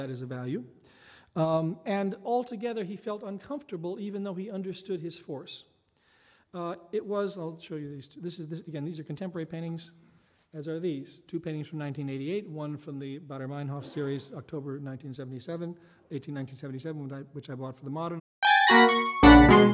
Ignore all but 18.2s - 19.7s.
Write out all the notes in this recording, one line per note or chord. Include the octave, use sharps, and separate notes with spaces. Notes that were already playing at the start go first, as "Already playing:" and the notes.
G5 G#5 A6
A#3 F#4 B5 A#6
C#6
A#1 C#3 D4 F#5 B5 A6
B2 G#3 C6